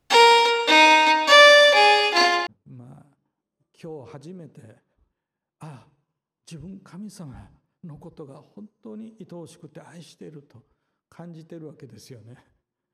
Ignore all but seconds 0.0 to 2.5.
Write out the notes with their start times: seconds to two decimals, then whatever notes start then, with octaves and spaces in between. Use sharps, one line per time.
0.10 A#4
0.67 D#4
1.28 D5
1.74 G#4
2.14 F4